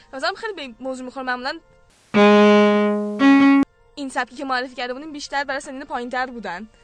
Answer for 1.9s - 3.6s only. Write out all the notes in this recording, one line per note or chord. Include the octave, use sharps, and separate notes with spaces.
G#3
C#4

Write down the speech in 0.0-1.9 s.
مثلا خیلی به موضوع می‌خوره معمولا